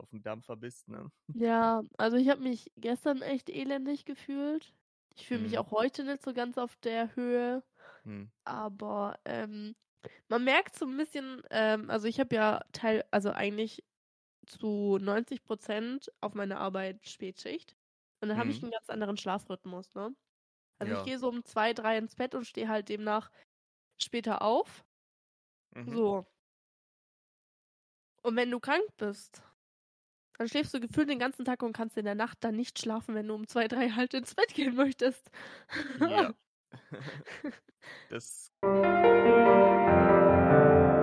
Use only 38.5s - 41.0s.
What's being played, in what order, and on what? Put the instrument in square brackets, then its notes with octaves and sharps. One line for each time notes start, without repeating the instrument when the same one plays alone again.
[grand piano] G3
F4
A#4
A#3
G3
F4
F2
G3
F2
D3
F2